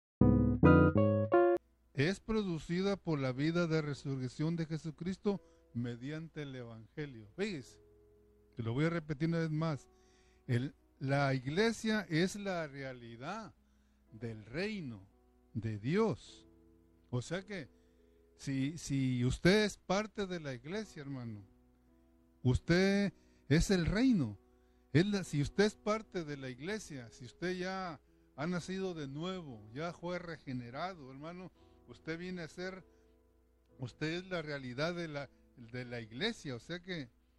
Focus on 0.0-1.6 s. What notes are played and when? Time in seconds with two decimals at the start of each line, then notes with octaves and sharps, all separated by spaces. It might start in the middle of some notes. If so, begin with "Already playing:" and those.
0.21 C2 G#2 B3
0.63 F2 D3 D#4 B4 D#6 F6
0.95 G#2 C#5
1.32 F4 C#5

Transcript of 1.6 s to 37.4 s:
es producida por la vida de resurrección de Jesucristo mediante el Evangelio. ¿Veis? Te lo voy a repetir una vez más. la iglesia es la realidad del reino de Dios. O sea que si, si usted es parte de la iglesia, hermano, usted es el reino. si usted es parte de la iglesia, si usted ya ha nacido de nuevo, ya fue regenerado, hermano, usted viene a ser, usted es la realidad de la, de la iglesia, o sea que